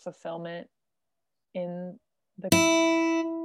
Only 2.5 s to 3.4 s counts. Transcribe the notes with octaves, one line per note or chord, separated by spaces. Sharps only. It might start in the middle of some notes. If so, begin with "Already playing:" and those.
E4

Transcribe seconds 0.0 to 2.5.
fulfillment in the